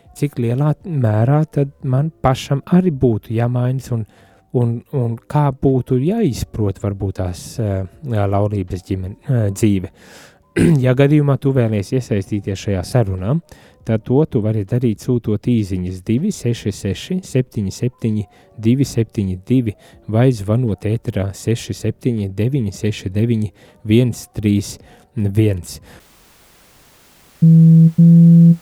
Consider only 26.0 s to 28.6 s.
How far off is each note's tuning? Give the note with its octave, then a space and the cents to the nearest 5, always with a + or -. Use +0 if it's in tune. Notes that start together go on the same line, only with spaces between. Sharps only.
E3 -20
E3 +30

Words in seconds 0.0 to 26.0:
cik lielā mērā tad man pašam arī būtu jāmainas un, un, un kā būtu jāizprot varbūt tās uh, laulības ģimene, uh, dzīve. ja gadījumā tu vēlies iesaistīties šajā sarunā, tad to tu vari darīt sūtot īsiņas 266, 77, 272 vai zvanot ēterā 679, 69, 131.